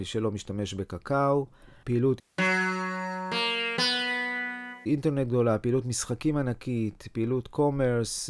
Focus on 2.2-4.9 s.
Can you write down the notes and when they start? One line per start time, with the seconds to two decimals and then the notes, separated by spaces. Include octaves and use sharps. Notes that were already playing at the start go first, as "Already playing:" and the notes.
2.38 F#3
3.32 A#3
3.78 B3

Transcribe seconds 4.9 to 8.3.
אינטרנט גדולה, פעילות משחקים ענקית, פעילות commerce,